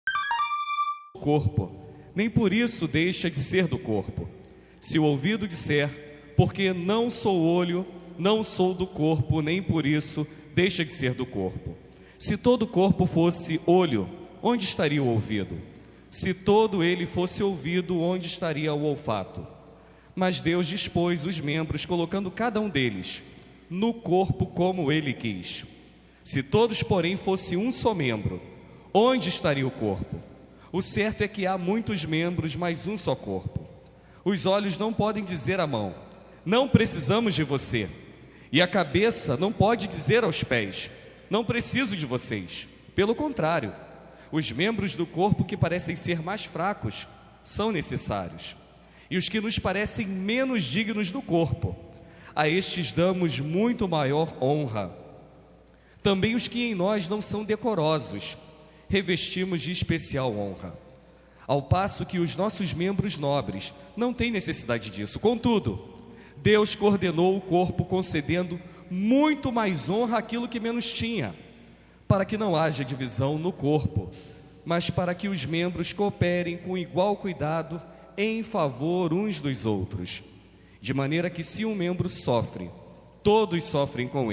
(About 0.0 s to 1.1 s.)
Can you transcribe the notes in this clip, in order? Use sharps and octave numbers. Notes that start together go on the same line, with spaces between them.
G6
D6
G#6
A#5
D6